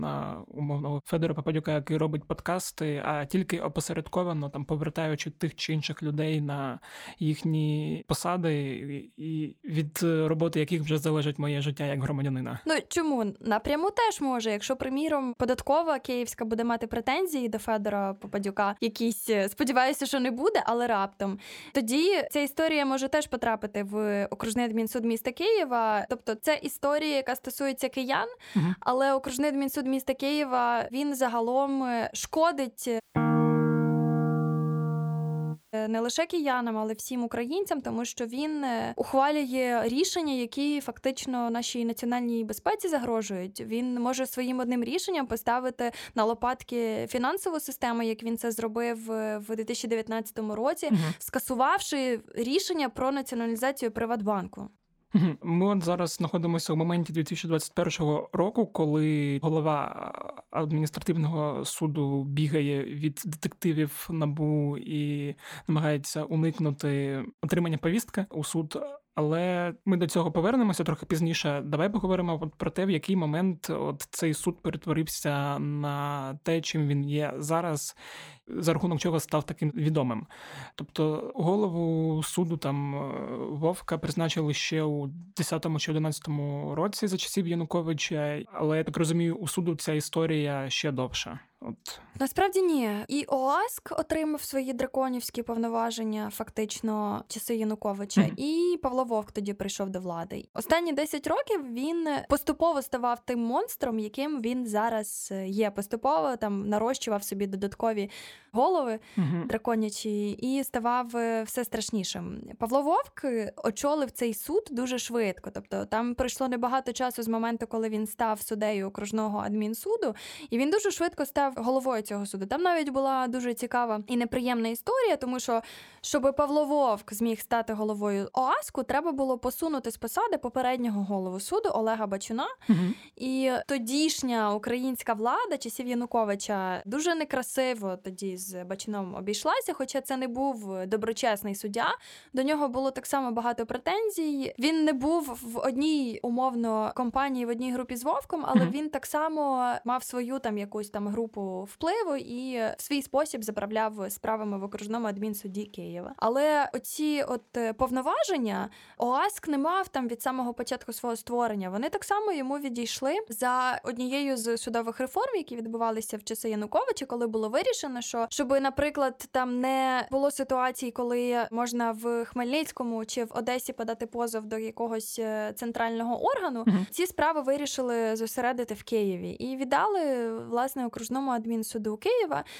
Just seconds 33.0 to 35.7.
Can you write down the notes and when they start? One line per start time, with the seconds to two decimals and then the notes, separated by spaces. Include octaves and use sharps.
33.16 D#3 A#3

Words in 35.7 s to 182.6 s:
не лише киянам, але всім українцям, тому що він ухвалює рішення, які фактично нашій національній безпеці загрожують. Він може своїм одним рішенням поставити на лопатки фінансову систему, як він це зробив в 2019 році, угу. скасувавши рішення про націоналізацію Приватбанку. Ми от зараз знаходимося у моменті 2021 року, коли голова адміністративного суду бігає від детективів набу і намагається уникнути отримання повістки у суд. Але ми до цього повернемося трохи пізніше. Давай поговоримо про те, в який момент от цей суд перетворився на те, чим він є зараз, за рахунок чого став таким відомим. Тобто голову суду там е, Вовка призначили ще у 10-му чи 11-му році за часів Януковича, але я так розумію, у суду ця історія ще довша. От насправді ні, і ОАСК отримав свої драконівські повноваження, фактично часи Януковича, mm-hmm. і Павло Вовк тоді прийшов до влади. Останні 10 років він поступово ставав тим монстром, яким він зараз є. Поступово там нарощував собі додаткові голови mm-hmm. драконячі і ставав е, все страшнішим. Павло Вовк очолив цей суд дуже швидко. Тобто там пройшло небагато часу з моменту, коли він став суддею окружного адмінсуду, і він дуже швидко став головою цього суду. Там навіть була дуже цікава і неприємна історія, тому що щоб Павло Вовк зміг стати головою ОАСКу, треба було посунути з посади попереднього голову суду Олега Бачуна. Угу. І тодішня українська влада часів Януковича дуже некрасиво тоді з Бачуном обійшлася, хоча це не був доброчесний суддя. До нього було так само багато претензій. Він не був в одній умовно компанії в одній групі з Вовком, але угу. він так само мав свою там якусь там групу впливу і в свій спосіб заправляв справами в окружному адмінсуді Києва. Але оці от е, повноваження ОАСК не мав там від самого початку свого створення. Вони так само йому відійшли за однією з судових реформ, які відбувалися в часи Януковича, коли було вирішено, що щоб, наприклад, там не було ситуації, коли можна в Хмельницькому чи в Одесі подати позов до якогось е, центрального органу. Mm-hmm. Ці справи вирішили зосередити в Києві і віддали власне окружному адмінсуду Києва.